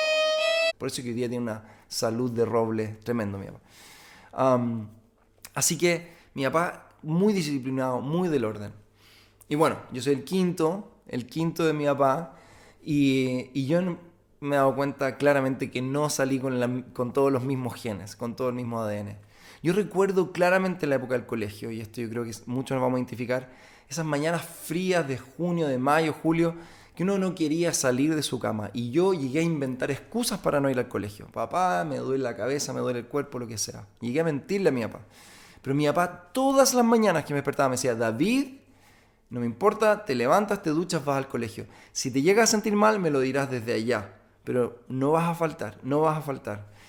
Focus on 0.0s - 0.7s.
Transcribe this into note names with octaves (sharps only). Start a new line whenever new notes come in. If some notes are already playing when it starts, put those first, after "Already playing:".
Already playing: D#5
E5